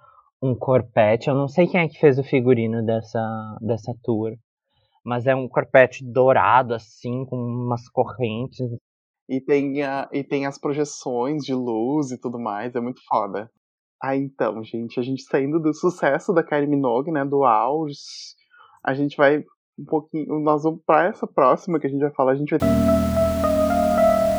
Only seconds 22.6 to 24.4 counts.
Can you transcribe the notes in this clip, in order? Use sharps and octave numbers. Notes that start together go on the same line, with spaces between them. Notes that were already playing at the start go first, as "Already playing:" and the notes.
E2 B2 G3 A#3 C#4 E5
E5
E5
D#5
F5
E5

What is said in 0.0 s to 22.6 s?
um corpete. Eu não sei quem é que fez o figurino dessa, dessa tour. Mas é um corpete dourado, assim, com umas correntes e tem, a, e tem as projeções de luz e tudo mais, é muito foda. Ah, então, gente, a gente saindo do sucesso da Kylie Minogue, né, do auge, a gente vai um pouquinho, nós vamos para essa próxima que a gente vai falar, a gente vai